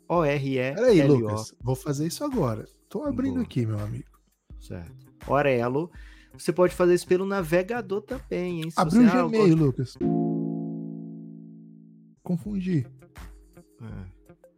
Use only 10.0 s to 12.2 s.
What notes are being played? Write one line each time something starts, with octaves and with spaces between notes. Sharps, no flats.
E3 A3 C#4 F4